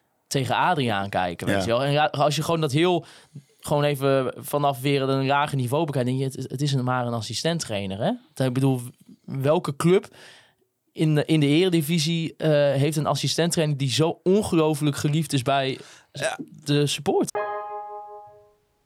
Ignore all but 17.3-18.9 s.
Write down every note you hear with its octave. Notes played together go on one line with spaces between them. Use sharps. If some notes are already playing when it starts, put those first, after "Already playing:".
G#4 D#5 G#5 C6